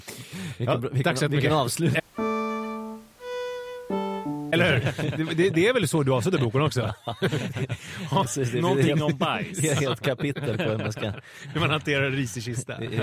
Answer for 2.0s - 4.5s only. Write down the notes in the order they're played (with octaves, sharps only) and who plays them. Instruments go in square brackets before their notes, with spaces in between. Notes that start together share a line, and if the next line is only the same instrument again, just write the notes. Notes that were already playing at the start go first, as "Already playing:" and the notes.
[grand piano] A3 [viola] D5
[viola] B4
[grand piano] G3 [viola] A4
[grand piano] D3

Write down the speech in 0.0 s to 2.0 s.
Vilken, Ja, vilken, tack så vilken mycket. avslutning.